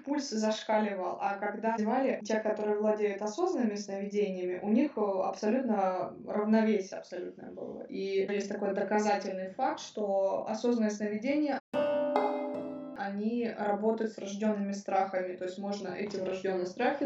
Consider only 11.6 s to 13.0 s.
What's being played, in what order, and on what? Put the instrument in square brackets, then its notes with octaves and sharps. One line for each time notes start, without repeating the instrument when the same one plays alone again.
[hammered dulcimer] C4 [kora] D4 D#4
[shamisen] G#4
[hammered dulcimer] E5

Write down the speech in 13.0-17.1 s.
они работают с рожденными страхами, то есть можно эти врожденные страхи